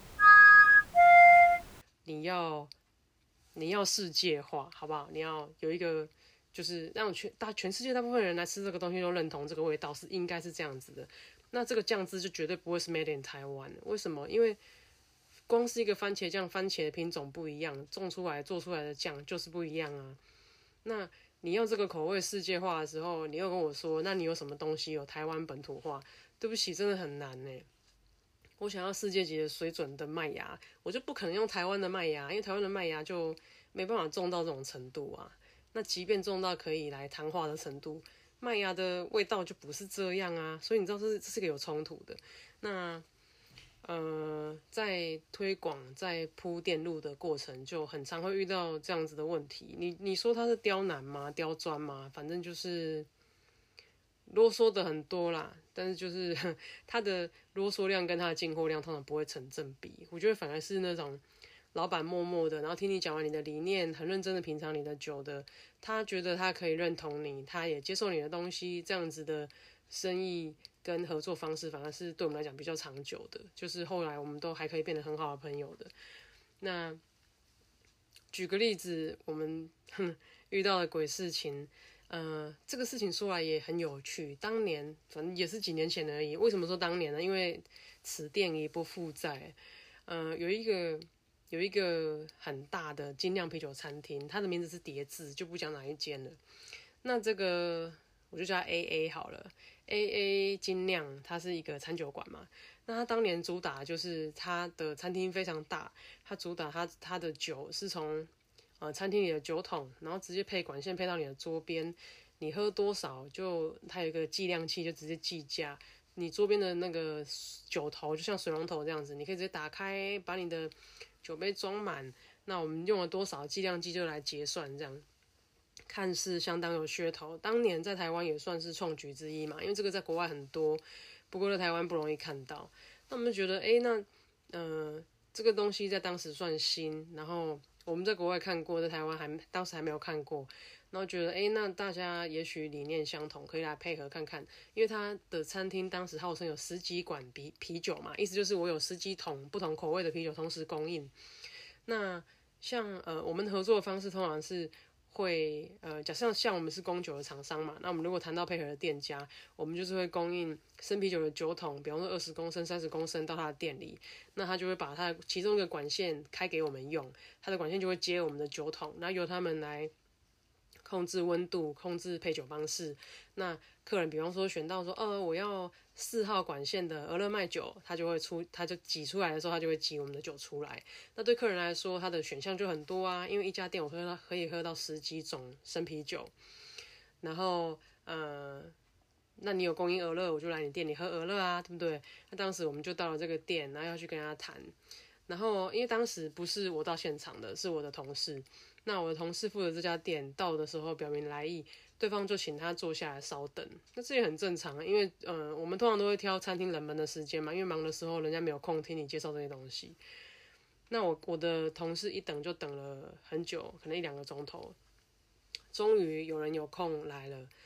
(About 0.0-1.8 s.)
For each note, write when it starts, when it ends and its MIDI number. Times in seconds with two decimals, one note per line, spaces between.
0.20 0.78 87
0.20 0.78 92
0.95 1.54 77